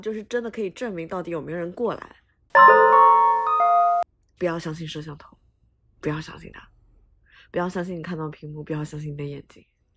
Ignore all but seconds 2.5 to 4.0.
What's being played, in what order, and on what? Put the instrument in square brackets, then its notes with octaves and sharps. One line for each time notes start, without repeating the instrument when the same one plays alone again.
[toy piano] C#5 C6 E6 [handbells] A#5 A6
[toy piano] A4 C5
[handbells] A#5 C#6
D#6
F5